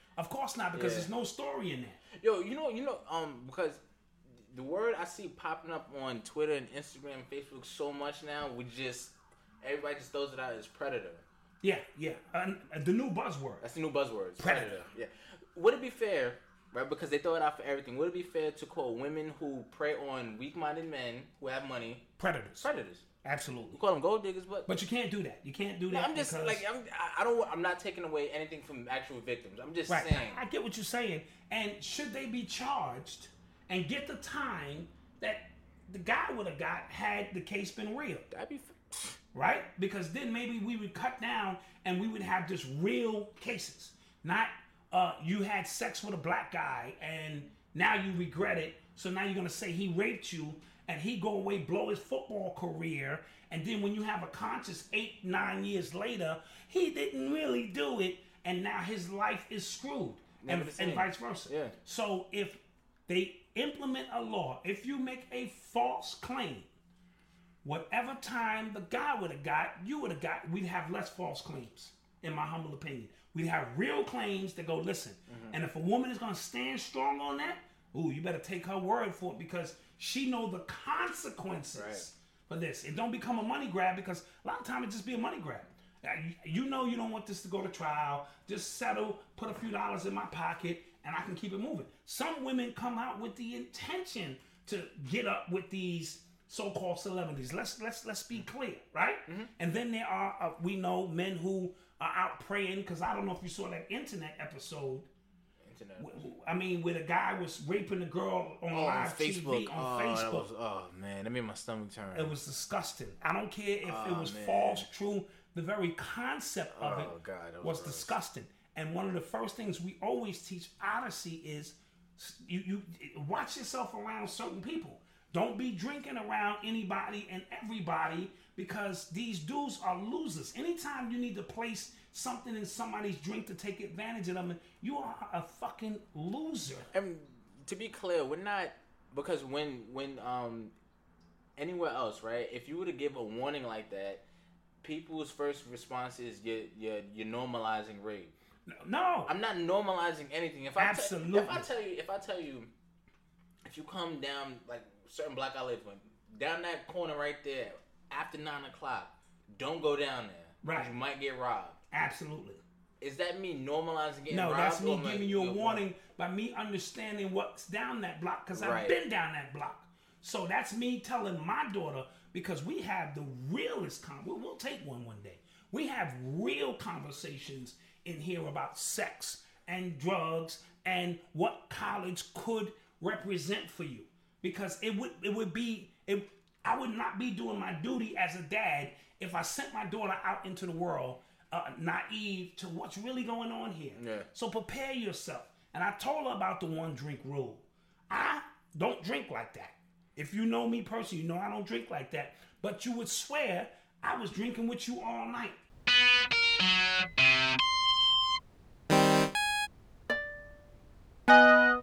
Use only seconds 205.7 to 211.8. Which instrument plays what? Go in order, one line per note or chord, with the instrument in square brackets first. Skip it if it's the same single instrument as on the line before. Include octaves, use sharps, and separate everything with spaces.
[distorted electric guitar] B3
A#4
F#3
C3
C6
[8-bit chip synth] D#3 G3 C4
G#5
[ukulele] D5
[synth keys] B3 D#5 [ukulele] G#5 [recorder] F#6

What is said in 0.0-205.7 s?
Of course not, because Yeah. there's no story in there. Yo, you know, you know, um, because the word I see popping up on Twitter and Instagram, Facebook so much now, we just everybody just throws it out as predator. Yeah, yeah. Uh, the new buzzword. That's the new buzzword. it's Predator. Yeah. Would it be fair, right? Because they throw it out for everything. Would it be fair to call women who prey on weak-minded men who have money Predators. predators? Absolutely. We call them gold diggers, but But you can't do that. You can't do No, that. I'm just like I'm. I don't. I'm not taking away anything from actual victims. I'm just Right. saying. I, get what you're saying. And should they be charged and get the time that the guy would have got had the case been real? That'd be. right? Because then maybe we would cut down and we would have just real cases, not uh, you had sex with a black guy and now you regret it. So now you're gonna say he raped you and he go away, blow his football career, and then when you have a conscious eight, nine years later, he didn't really do it, and now his life is screwed, Never and, and vice versa. Yeah. So if they implement a law, if you make a false claim, whatever time the guy would have got, you would have got, we'd have less false claims, in my humble opinion. We'd have real claims that go, listen, mm-hmm. and if a woman is going to stand strong on that, ooh, you better take her word for it because she know the consequences Right. for this. It don't become a money grab because a lot of time it just be a money grab. You know you don't want this to go to trial. Just settle, put a few dollars in my pocket, and I can keep it moving. Some women come out with the intention to get up with these so-called celebrities. Let's let's let's be clear, right? And then there are uh, we know men who are out praying because I don't know if you saw that internet episode. Internet. I mean, where the guy was raping the girl on Oh, live Facebook. TV on oh, Facebook. Was, oh man, that made my stomach turn. It was disgusting. I don't care if it Oh, was man. false, true. The very concept of Oh, it God, was, was disgusting. And one of the first things we always teach Odyssey is you, you watch yourself around certain people. Don't be drinking around anybody and everybody because these dudes are losers. Anytime you need to place something in somebody's drink to take advantage of them, you are a fucking loser. And to be clear, we're not because when when um anywhere else, right? If you were to give a warning like that, people's first response is you're you're, you're normalizing rape. No, I'm not normalizing anything. If I te- Absolutely. if I tell you, if I tell you, if you come down like certain block I live in, down that corner right there after nine o'clock, don't go down there. Right. You might get robbed. absolutely. Is that me normalizing getting No, robbed? that's me giving you a warning by me understanding what's down that block because I've been down that block. So that's me telling my daughter because we have the realest con. We'll, we'll take one one day. We have real conversations in here about sex and drugs and what college could represent for you because it would it would be it. I would not be doing my duty as a dad if I sent my daughter out into the world uh, naive to what's really going on here. Yeah. So prepare yourself. And I told her about the one drink rule. I don't drink like that. If you know me personally, you know I don't drink like that. But you would swear I was drinking with you all night